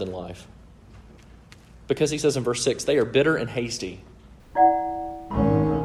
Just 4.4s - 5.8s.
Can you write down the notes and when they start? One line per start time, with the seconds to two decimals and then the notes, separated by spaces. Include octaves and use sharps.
4.55 E4 D5 F#5
5.31 G#1 C#4 B5